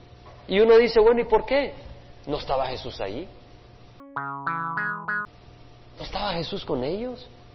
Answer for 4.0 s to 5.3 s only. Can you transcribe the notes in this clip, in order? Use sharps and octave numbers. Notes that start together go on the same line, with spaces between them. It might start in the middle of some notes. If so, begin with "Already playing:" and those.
Already playing: C#4
C#3
E3
G#3
G#3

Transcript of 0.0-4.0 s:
Y uno dice, bueno, ¿y por qué? ¿No estaba Jesús ahí?